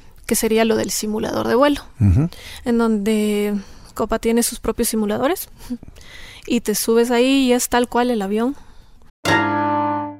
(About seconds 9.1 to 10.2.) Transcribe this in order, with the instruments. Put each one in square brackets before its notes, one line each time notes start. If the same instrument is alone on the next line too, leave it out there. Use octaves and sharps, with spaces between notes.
[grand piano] G#2 E4 G#6 [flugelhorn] D4 [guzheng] F5 A#5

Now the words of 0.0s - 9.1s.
que sería lo del simulador de vuelo, en donde Copa tiene sus propios simuladores y te subes ahí y es tal cual el avión.